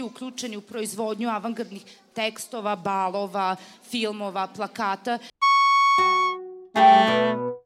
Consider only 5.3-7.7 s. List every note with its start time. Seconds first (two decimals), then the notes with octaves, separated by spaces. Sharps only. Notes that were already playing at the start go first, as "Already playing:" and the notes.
5.43 C#6
5.98 F#4
6.76 G3 A3 G4 G#4
7.07 B2 B3 D5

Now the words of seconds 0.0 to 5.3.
uključeni u proizvodnju avangardnih tekstova, balova, filmova, plakata